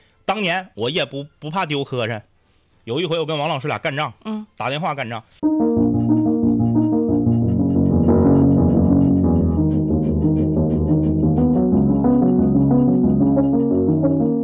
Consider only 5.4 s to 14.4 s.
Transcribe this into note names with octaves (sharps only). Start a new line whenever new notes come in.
D#4
A#3
A#1
A#2
D#4
A#3
A#1
A#2
D#4
A#3
A#1
A#2
F#1
C#3
F#1
E2
F#1
C#3
F#1
E2
F#1
C#3
F#1
E2
E1
D#3
E1
D#2
E1
D#3
E1
D#2
E1
D#3
E1
D#2
B3
F#3
C#2
C#3
B3
F#3
C#2
C#3
B3
F#3
C#2
C#3
C#4
A#3
F#2
D#3
C#4
A#3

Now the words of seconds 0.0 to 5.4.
当年我也不不怕丢磕碜，有一回我跟王老师俩干仗，嗯，打电话干仗，